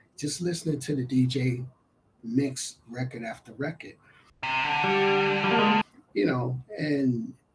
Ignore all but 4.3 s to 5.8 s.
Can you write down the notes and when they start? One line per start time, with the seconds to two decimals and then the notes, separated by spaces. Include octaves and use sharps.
4.43 C3
4.64 D3
4.84 G3
5.44 G3
5.51 A#3
5.59 G#3